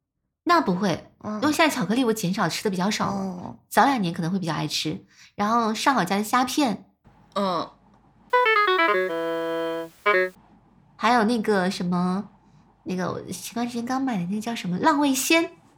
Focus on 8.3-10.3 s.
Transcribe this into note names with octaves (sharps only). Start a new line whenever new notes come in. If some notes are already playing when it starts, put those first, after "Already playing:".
B4
A4
G#4
F#4
E4
G#3
F#3
E3
G#3
F#3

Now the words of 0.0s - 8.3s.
那不会，嗯因为现在巧克力我减少吃的比较少早两年可能会比较爱吃。然后上好家的虾片，嗯，